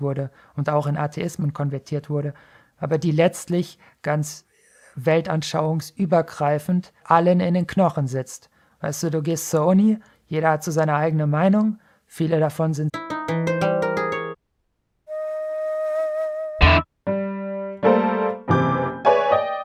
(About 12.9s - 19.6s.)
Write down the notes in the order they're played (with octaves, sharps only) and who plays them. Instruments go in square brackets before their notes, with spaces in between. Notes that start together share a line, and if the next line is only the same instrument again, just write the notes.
[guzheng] E4
D#4
E3
C5
G3
A#4
G#4
C#5
[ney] D#5
[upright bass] E2 [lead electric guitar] D3 E4
[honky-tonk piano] G3
G3 A3 A#3 A4 A#4 C5
F#1 C3 E3 D6 G6
G#4 B4 C#5 D5 E5 G#5
D5 D#5 G5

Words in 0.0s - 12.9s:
wurde und auch in Atheismen konvertiert wurde, aber die letztlich ganz weltanschauungsübergreifend allen in den Knochen sitzt. Weißt du, du gehst zur Uni, jeder hat so seine eigene Meinung, viele davon sind